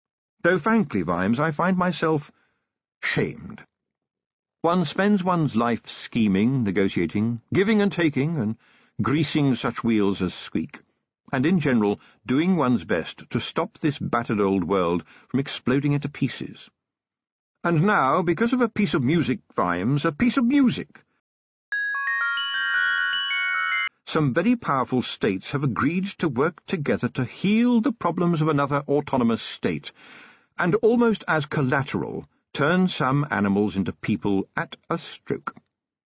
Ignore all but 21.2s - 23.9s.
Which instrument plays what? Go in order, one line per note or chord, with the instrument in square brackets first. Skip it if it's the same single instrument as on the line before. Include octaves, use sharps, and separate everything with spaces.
[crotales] G#6
C#6
A#6
F6
F#7
G6
F#6
F#6
F#7
C#7
E6
C7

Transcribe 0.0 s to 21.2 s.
Though frankly, Vimes, I find myself shamed. One spends one's life scheming, negotiating, giving and taking, and greasing such wheels as squeak, and in general doing one's best to stop this battered old world from exploding into pieces. And now, because of a piece of music, Vimes, a piece of music,